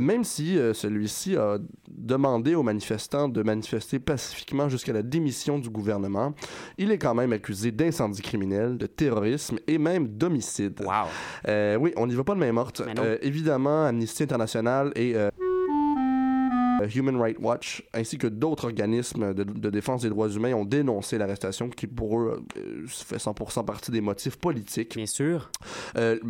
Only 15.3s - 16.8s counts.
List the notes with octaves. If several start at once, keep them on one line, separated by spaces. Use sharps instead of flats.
F#4
D4
C4
B3